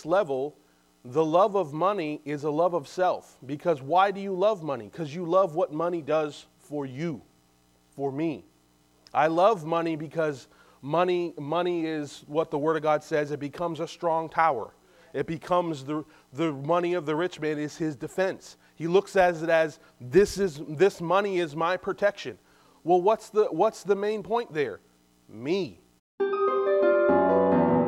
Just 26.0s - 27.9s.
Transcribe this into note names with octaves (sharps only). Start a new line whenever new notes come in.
G4
D#6
C5
D5
F4
F#2
B4
E2
A#2